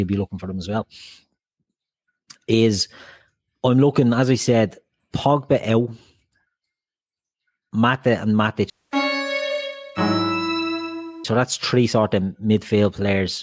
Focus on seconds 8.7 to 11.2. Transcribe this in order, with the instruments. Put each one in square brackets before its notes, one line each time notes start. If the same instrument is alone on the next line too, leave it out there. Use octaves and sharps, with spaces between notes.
[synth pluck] C#4 [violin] C#5 [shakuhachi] D5
[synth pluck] G#2 F#3 G#3 [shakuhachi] E4 [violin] E6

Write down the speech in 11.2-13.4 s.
So that's three sort of midfield players.